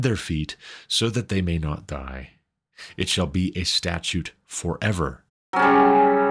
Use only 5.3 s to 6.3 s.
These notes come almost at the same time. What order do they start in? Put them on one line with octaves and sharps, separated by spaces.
F#3 C#4 C#3 G3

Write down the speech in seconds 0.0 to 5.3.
their feet so that they may not die. It shall be a statute forever